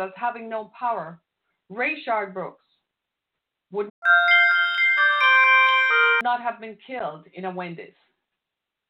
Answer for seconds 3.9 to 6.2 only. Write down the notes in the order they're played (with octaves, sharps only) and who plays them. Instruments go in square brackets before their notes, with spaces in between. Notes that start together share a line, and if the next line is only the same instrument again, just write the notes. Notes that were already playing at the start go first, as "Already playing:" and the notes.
[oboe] F5 [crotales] G6
[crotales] C7 G7
G6
C7 G7
[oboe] D5 [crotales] G6
[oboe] C5 [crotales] D7 G7
[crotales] G6
D7 G7
[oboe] A#4 [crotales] D#6